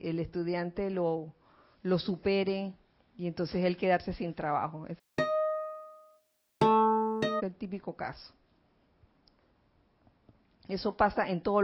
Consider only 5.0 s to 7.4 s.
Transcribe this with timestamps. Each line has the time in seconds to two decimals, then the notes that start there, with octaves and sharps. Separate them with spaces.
5.18 D#5
6.61 A3
7.22 D#5